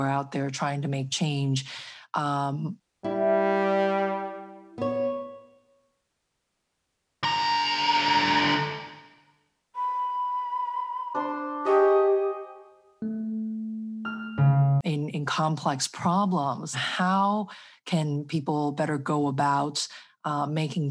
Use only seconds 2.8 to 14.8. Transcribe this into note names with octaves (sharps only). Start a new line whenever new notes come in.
G3 E4
B3 C#5
D3 A#5
B5
D4 C5 C6
G4 G#4 D#5 C#6
A3
F6
C#3